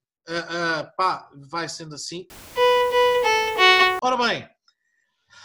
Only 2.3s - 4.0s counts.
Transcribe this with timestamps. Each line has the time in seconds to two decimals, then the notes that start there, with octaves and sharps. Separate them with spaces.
2.57 B4
2.92 B4
3.24 A4
3.58 F#4